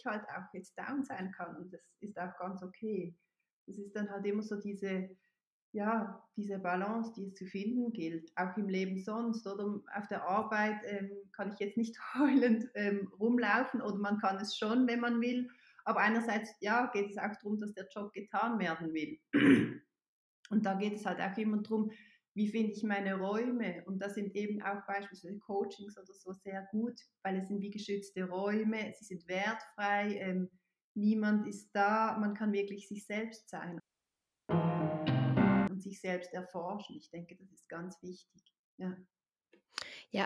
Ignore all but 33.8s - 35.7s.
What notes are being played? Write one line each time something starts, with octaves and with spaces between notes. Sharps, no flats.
G#2 E3 F3
D#3
A2 C3 C4
C2 A#2 G3